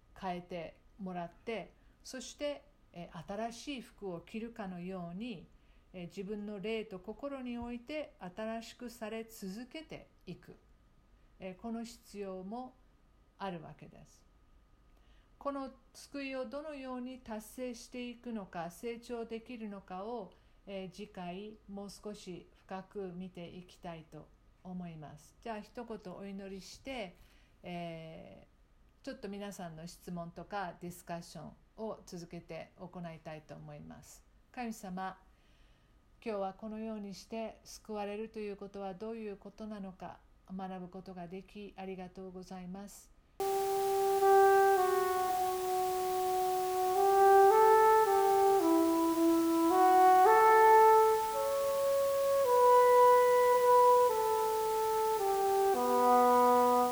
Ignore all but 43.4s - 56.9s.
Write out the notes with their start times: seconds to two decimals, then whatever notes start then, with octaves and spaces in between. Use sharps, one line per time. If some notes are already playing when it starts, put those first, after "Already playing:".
Already playing: G4
44.21 G4
44.77 F#4
45.31 F#4
46.95 G4
47.51 A4
48.06 G4
48.60 E4
49.15 E4
49.71 F#4
50.26 A4
51.35 C#5
52.45 B4
53.55 B4
54.09 A4
55.19 G4
55.75 B3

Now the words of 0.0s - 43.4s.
変えてもらってそして新しい服を着るかのように自分の霊と心において新しくされ続けていく。この必要もあるわけです。この救いをどのように達成していくのか成長できるのかをえ、次回もう少し深く見ていきたいと思います。じゃあ一言お祈りして、えー、ちょっと皆さんの質問とかディスカッションを続けて行いたいと思います。神様今日はこのようにして救われるということはどういうことなのか学ぶことができありがとうございます。